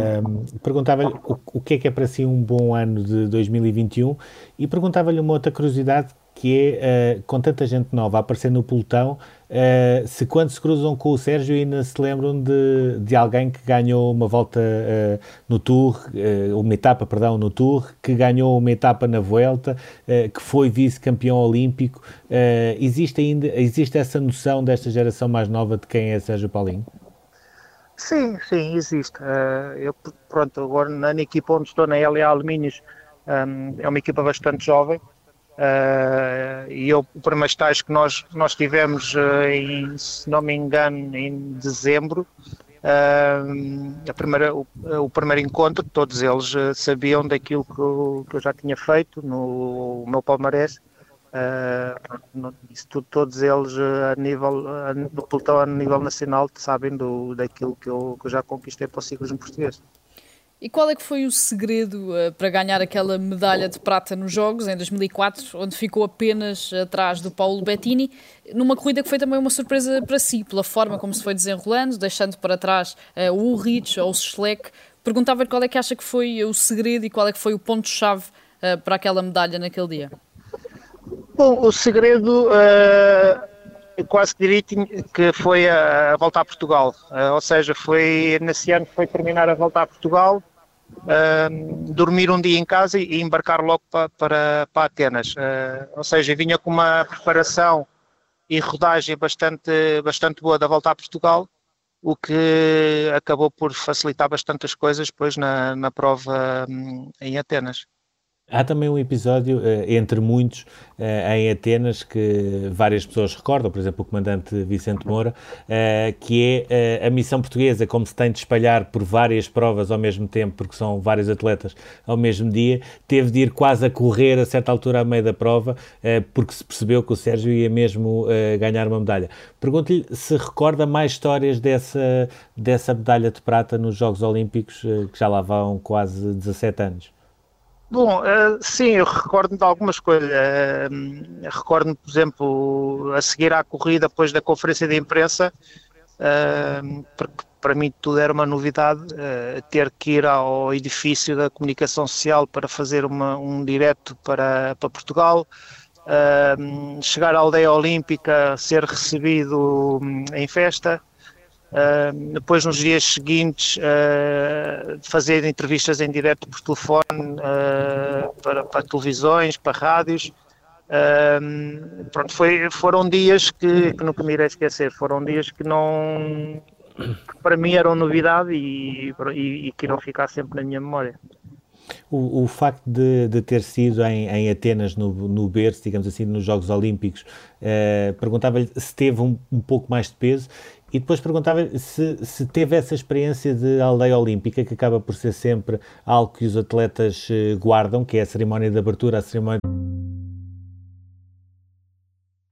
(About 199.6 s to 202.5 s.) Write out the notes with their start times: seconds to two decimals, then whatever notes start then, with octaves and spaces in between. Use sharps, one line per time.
199.64 F#2 C4